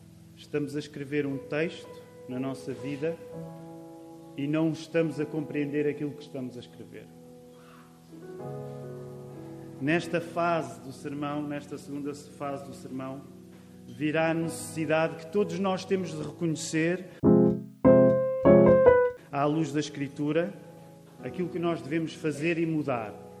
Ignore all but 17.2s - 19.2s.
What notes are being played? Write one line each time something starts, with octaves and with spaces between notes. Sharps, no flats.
C3 F3 G#3 C4
C3 F3 G#3 C4 C5
C3 F3 G#3 C4 C#5
C5
B4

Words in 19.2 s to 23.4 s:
à luz da Escritura, aquilo que nós devemos fazer e mudar.